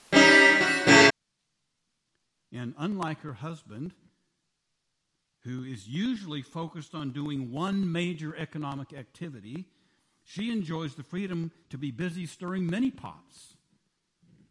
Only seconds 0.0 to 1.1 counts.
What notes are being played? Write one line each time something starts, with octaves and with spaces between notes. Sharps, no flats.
G3 C#4 D#4
F#4
A2 C#3 F#3